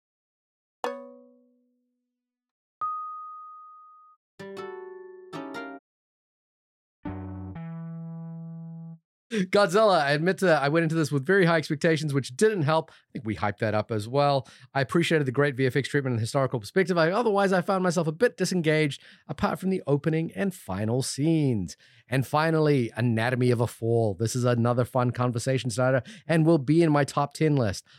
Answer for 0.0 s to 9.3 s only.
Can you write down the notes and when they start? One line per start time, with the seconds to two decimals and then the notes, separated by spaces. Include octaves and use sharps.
0.84 B3 C#5
2.81 D#6
4.39 G3
4.57 F#4 A4
5.33 C#4 D#4 E4 G4 A4
5.54 A#4 F5 G5
7.05 F#2 F#3 D4
7.55 E3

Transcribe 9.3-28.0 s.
Godzilla, I admit to I went into this with very high expectations, which didn't help. I think we hyped that up as well. I appreciated the great VFX treatment and historical perspective. I, otherwise, I found myself a bit disengaged apart from the opening and final scenes. And finally, Anatomy of a Fall. This is another fun conversation starter and will be in my top 10 list.